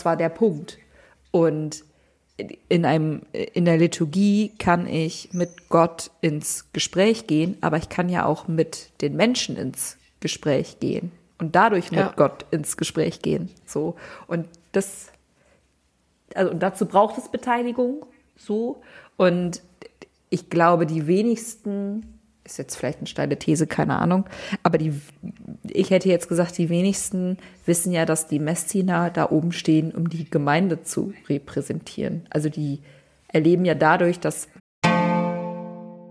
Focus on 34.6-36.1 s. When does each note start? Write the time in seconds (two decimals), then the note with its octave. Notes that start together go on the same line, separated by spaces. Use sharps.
34.84 F3 A3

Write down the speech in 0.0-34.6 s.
war der Punkt. Und in einem, in der Liturgie kann ich mit Gott ins Gespräch gehen, aber ich kann ja auch mit den Menschen ins Gespräch gehen und dadurch mit ja. Gott ins Gespräch gehen. So. Und das, also und dazu braucht es Beteiligung. So. Und ich glaube, die wenigsten ist jetzt vielleicht eine steile These, keine Ahnung. Aber die, ich hätte jetzt gesagt, die wenigsten wissen ja, dass die Messdiener da oben stehen, um die Gemeinde zu repräsentieren. Also die erleben ja dadurch, dass